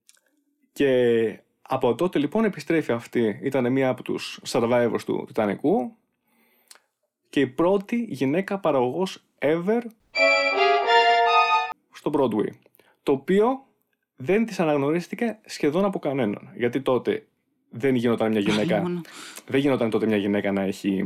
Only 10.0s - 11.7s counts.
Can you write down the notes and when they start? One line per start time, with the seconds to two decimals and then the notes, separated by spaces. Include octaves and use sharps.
10.16 C#4 E5 D7
10.54 G4 G#4 F5
10.87 A#4 F5 A6
11.25 F#5 A5 D#6